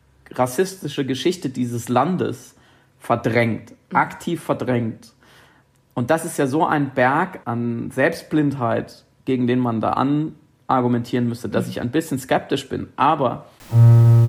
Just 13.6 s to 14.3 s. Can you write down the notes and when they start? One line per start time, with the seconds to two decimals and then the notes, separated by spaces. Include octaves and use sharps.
13.72 A#2